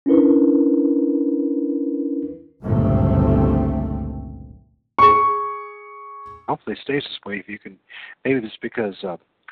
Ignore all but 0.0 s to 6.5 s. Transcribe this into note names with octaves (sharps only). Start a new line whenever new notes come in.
C#4 D4 E4 A#4 B4
G1 C#2 F#2 A#2 A3 C4
G#4 C#6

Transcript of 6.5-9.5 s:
hopefully it stays this way. If you can, maybe it's because uh,